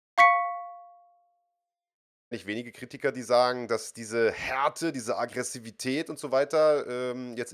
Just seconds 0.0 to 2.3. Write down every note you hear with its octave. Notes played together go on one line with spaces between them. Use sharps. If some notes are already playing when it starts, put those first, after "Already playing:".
F5 C#6 B6 C#7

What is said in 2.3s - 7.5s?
nicht wenige Kritiker, die sagen, dass diese Härte, diese Aggressivität und so weiter ähm, jetzt